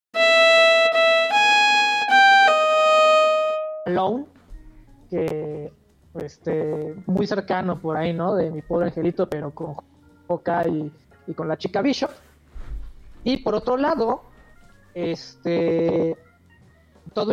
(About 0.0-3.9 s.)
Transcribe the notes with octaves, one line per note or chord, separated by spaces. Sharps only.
E5
E5
G#5
G5
D#5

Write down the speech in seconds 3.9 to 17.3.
Alone, que este muy cercano por ahí, ¿no? De mi pobre angelito, pero con Hawkeye y, y con la chica Bishop. Y por otro lado, este todo